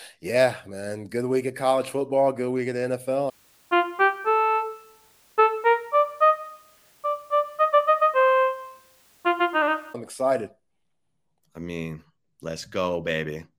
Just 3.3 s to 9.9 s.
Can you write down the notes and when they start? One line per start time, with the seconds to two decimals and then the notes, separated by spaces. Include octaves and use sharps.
3.72 F4
3.99 G4
4.26 A4
5.38 A4
5.65 A#4
5.93 D5
6.21 D#5
7.04 D5
7.32 D5
7.59 D#5
7.73 D5
7.88 D#5
8.01 D#5
8.15 C5
9.26 F4
9.40 F4
9.54 D#4
9.62 D4
9.68 D#4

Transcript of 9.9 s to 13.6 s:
I'm excited. I mean, let's go, baby.